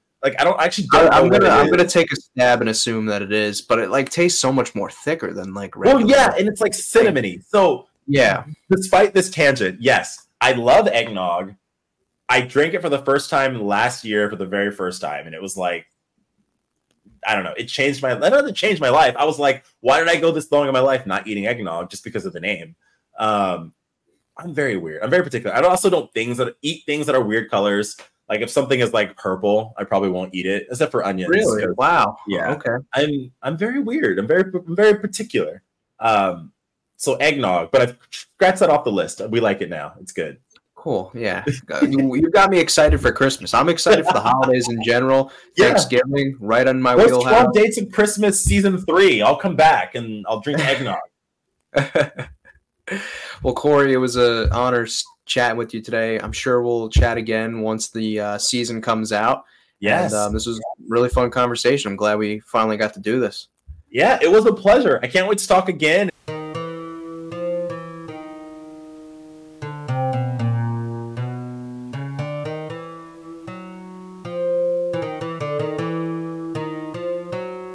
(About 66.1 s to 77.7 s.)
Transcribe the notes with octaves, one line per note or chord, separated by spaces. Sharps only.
D#3
E3
F3
E3
D#3
D3
C3
B2
A#2
B2
C#3
D3
D#3
E3
F#3
F3
E3
D#3
E3
D3
D#3
E3
D#3
F3
F#3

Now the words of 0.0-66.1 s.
Like I don't I actually I, don't know I'm what gonna I'm is. gonna take a stab and assume that it is, but it like tastes so much more thicker than like Well, yeah, and it's like cinnamony. So yeah. despite this tangent, yes, I love eggnog. I drank it for the first time last year for the very first time, and it was like, I don't know, it changed my. I know, it changed my life. I was like, why did I go this long in my life not eating eggnog just because of the name? Um, I'm very weird. I'm very particular. I also don't things that eat things that are weird colors. Like if something is like purple, I probably won't eat it, except for onions. Really? Wow. Yeah. Okay. I'm I'm very weird. I'm very I'm very particular. Um, so eggnog, but I've scratched that off the list. We like it now. It's good. Cool. Yeah. you, you got me excited for Christmas. I'm excited for the holidays in general. Yeah. Thanksgiving, right on my Those wheelhouse. twelve dates of Christmas season three. I'll come back and I'll drink eggnog. well, Corey, it was a honor chatting with you today. I'm sure we'll chat again once the uh, season comes out. Yes. And, um, this was a really fun conversation. I'm glad we finally got to do this. yeah, it was a pleasure. I can't wait to talk again.